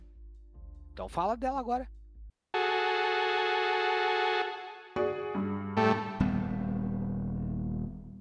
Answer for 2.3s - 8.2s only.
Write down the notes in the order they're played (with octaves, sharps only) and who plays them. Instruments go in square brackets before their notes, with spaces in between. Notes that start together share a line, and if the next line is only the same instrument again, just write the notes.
[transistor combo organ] F#4 G#4 A4
[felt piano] F#4 G#4 D5
G2
[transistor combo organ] A2 G3 A3
[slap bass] D#1 G3 B3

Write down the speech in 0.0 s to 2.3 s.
Então fala dela agora.